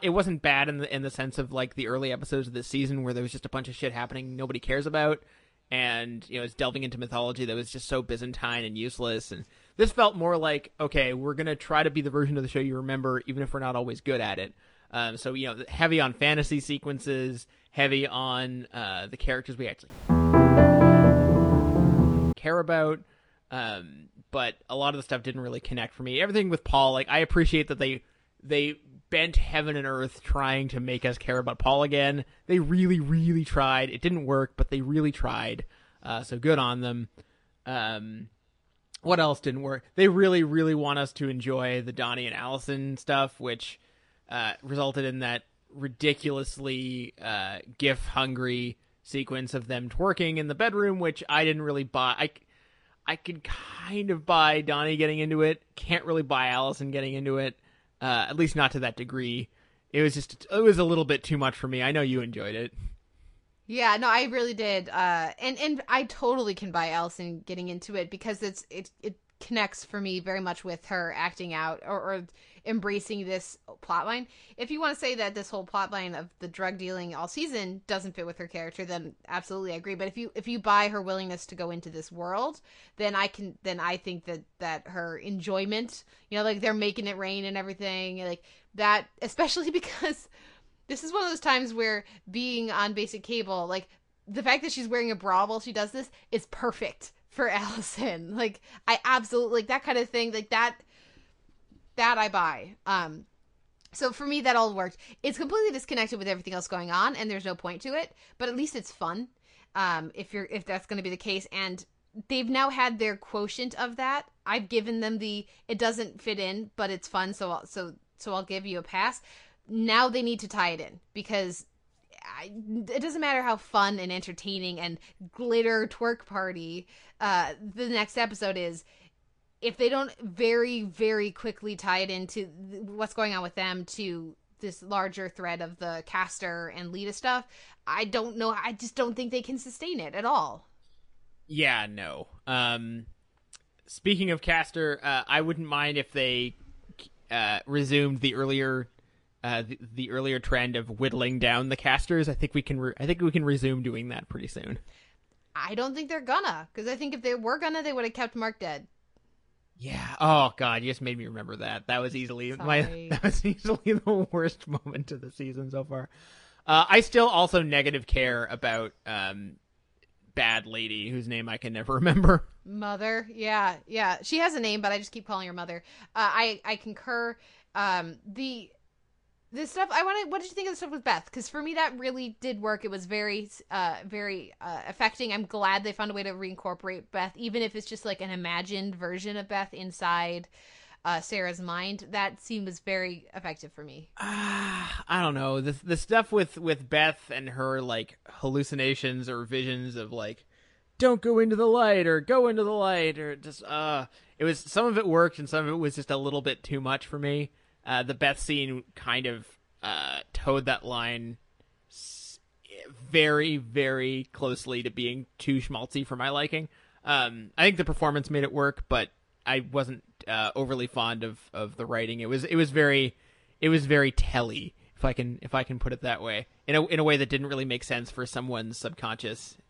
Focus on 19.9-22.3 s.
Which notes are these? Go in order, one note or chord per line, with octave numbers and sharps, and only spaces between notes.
E2
C3 E3 E4
F2 D4
C3 F3 E4
E2 D4
D3 F3
E4
D2
C3 F3
E2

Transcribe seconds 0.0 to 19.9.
It wasn't bad in the in the sense of like the early episodes of this season where there was just a bunch of shit happening nobody cares about and you know it's delving into mythology that was just so byzantine and useless and this felt more like okay we're gonna try to be the version of the show you remember even if we're not always good at it um, so you know heavy on fantasy sequences heavy on uh, the characters we actually